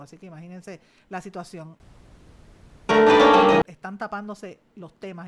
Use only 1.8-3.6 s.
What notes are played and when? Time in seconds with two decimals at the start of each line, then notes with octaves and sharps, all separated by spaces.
2.89 D3 A3 A#4
3.06 D4 D#4 G4 B4 D5
3.19 A#3 C#4 D4 A4 A#4
3.33 F#3 G3 A#3 D4
3.49 C#3 E3 D#5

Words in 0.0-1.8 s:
Así que imagínense la situación.